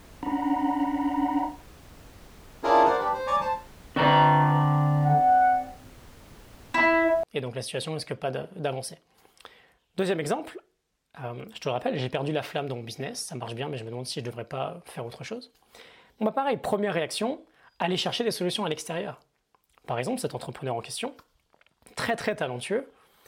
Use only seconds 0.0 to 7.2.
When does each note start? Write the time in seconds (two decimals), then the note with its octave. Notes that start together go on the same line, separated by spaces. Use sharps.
0.23 C#4 D4 F#5 A#5 B5
2.64 C#4 D4 E4 F4 G#4 A#4
2.85 A#4 C5 D5 F#5
2.99 D4 G4 B4
3.14 C5
3.27 C#5 D5 G#5 A#5 C#6 D6
3.41 C5 A5
3.96 D3 C4 D5 A#5
5.04 F#5
6.74 E4